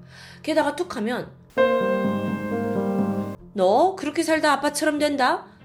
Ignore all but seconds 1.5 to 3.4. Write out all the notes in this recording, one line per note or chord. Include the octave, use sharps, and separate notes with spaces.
A#3 C5
G3
G#2
G#2
A#3
G3
G#2